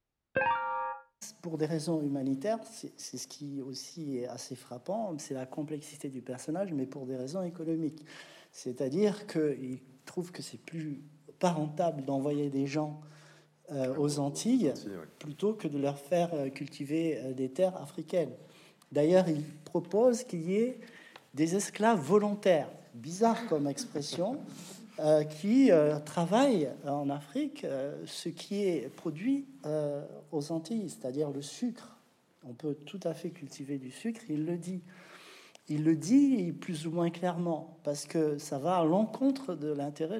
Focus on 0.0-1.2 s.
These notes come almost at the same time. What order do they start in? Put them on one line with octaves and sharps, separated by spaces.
C5 G#5 A#5 D6 F6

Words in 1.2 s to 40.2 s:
pour des raisons humanitaires, c'est ce qui aussi est assez frappant, c'est la complexité du personnage, mais pour des raisons économiques. C'est-à-dire qu'il trouve que c'est plus pas rentable d'envoyer des gens euh, aux Antilles plutôt que de leur faire euh, cultiver euh, des terres africaines. D'ailleurs, il propose qu'il y ait des esclaves volontaires. Bizarre comme expression, euh, qui euh, travaillent en Afrique ce qui est produit aux Antilles, c'est-à-dire le sucre. On peut tout à fait cultiver du sucre, il le dit. Il le dit plus ou moins clairement, parce que ça va à l'encontre de l'intérêt